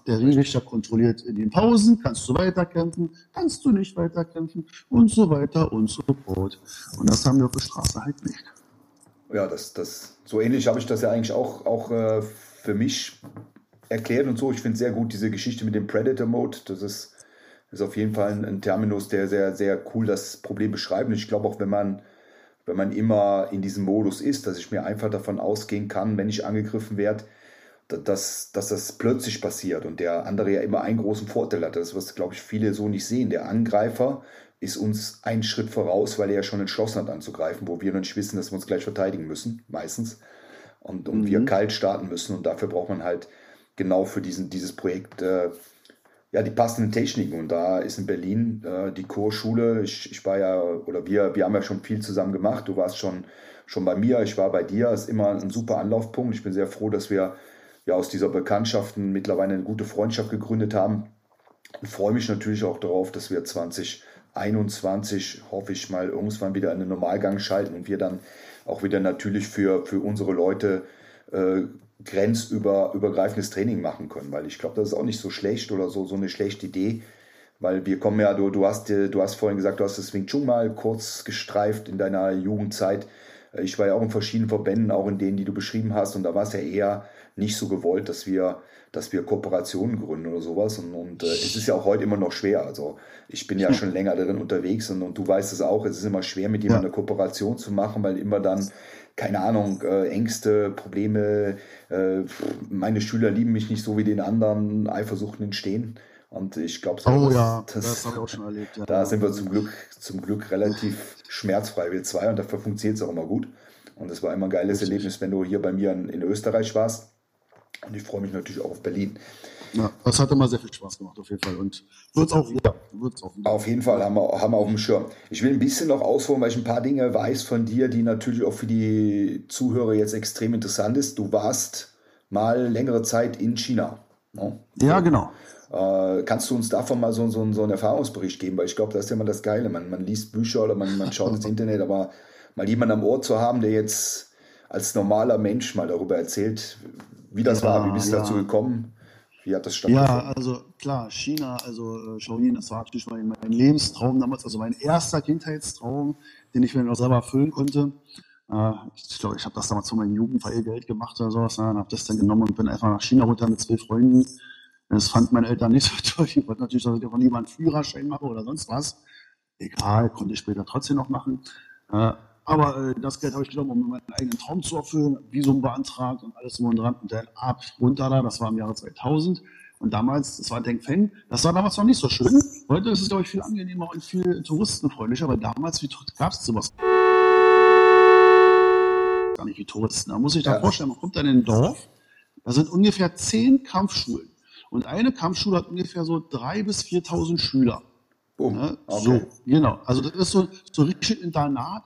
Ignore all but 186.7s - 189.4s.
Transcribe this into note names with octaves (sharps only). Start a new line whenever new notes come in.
F#4 A4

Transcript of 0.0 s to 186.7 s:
Der Ringrichter kontrolliert in den Pausen, kannst du weiterkämpfen, kannst du nicht weiterkämpfen und so weiter und so fort. Und das haben wir auf der Straße halt nicht. Ja, das, das, so ähnlich habe ich das ja eigentlich auch, auch äh, für mich erklärt und so. Ich finde sehr gut diese Geschichte mit dem Predator Mode. Das ist, ist auf jeden Fall ein, ein Terminus, der sehr, sehr cool das Problem beschreibt. Und ich glaube auch, wenn man, wenn man immer in diesem Modus ist, dass ich mir einfach davon ausgehen kann, wenn ich angegriffen werde, dass, dass das plötzlich passiert und der andere ja immer einen großen Vorteil hat. Das, was, glaube ich, viele so nicht sehen. Der Angreifer ist uns einen Schritt voraus, weil er ja schon entschlossen hat anzugreifen, wo wir noch nicht wissen, dass wir uns gleich verteidigen müssen, meistens. Und, und mhm. wir kalt starten müssen. Und dafür braucht man halt genau für diesen, dieses Projekt äh, ja, die passenden Techniken. Und da ist in Berlin äh, die Chorschule. Ich, ich war ja, oder wir, wir haben ja schon viel zusammen gemacht. Du warst schon, schon bei mir, ich war bei dir. Ist immer ein super Anlaufpunkt. Ich bin sehr froh, dass wir ja aus dieser Bekanntschaften mittlerweile eine gute Freundschaft gegründet haben. Und freue mich natürlich auch darauf, dass wir 2021, hoffe ich mal, irgendwann wieder einen Normalgang schalten und wir dann auch wieder natürlich für, für unsere Leute äh, grenzübergreifendes Training machen können, weil ich glaube, das ist auch nicht so schlecht oder so, so eine schlechte Idee, weil wir kommen ja, du, du, hast, du hast vorhin gesagt, du hast das Wing Chun mal kurz gestreift in deiner Jugendzeit. Ich war ja auch in verschiedenen Verbänden, auch in denen, die du beschrieben hast, und da war es ja eher nicht so gewollt, dass wir, dass wir Kooperationen gründen oder sowas. Und, und äh, es ist ja auch heute immer noch schwer. Also ich bin ja schon länger darin unterwegs und, und du weißt es auch, es ist immer schwer, mit jemandem eine Kooperation zu machen, weil immer dann, keine Ahnung, äh, Ängste, Probleme, äh, meine Schüler lieben mich nicht so wie den anderen, Eifersuchten entstehen. Und ich glaube, so, oh, ja, das, das habe ich auch schon erlebt. Ja. Da sind wir zum Glück, zum Glück relativ schmerzfrei, wir zwei, und dafür funktioniert es auch immer gut. Und es war immer ein geiles. Erlebnis, wenn du hier bei mir in, in Österreich warst. Und ich freue mich natürlich auch auf Berlin. Ja, das hat immer sehr viel Spaß gemacht, auf jeden Fall. Und wird es auch wieder. Wird's auch wieder. Auf jeden Fall haben wir, haben wir auf dem Schirm. Ich will ein bisschen noch ausholen, weil ich ein paar Dinge weiß von dir, die natürlich auch für die Zuhörer jetzt extrem interessant ist. Du warst mal längere Zeit in China. Ne? Ja, genau. Äh, kannst du uns davon mal so, so, so einen Erfahrungsbericht geben? Weil ich glaube, das ist ja immer das Geile. Man, man liest Bücher oder man, man schaut ins Internet, aber mal jemanden am Ohr zu haben, der jetzt als normaler Mensch mal darüber erzählt, wie das ja, war, wie bist du ja. dazu gekommen? Wie hat das stattgefunden? Ja, also klar, China, also äh, Shaolin, das war natürlich mein, mein Lebenstraum damals, also mein erster Kindheitstraum, den ich mir noch selber erfüllen konnte. Äh, ich glaube, ich habe das damals von meinem Jugendfeiergeld gemacht oder sowas, ne, habe das dann genommen und bin einfach nach China runter mit zwei Freunden. Das fand meine Eltern nicht so toll. Ich wollte natürlich, dass ich von niemandem Führerschein mache oder sonst was. Egal, konnte ich später trotzdem noch machen. Äh, aber äh, das Geld habe ich genommen, um meinen eigenen Traum zu erfüllen, Visum beantragt und alles drum und dran. Und dann ab runter da, das war im Jahre 2000. Und damals, das war Deng Feng, das war damals noch nicht so schön. Heute ist es, glaube ich, viel angenehmer und viel touristenfreundlicher, aber damals gab es sowas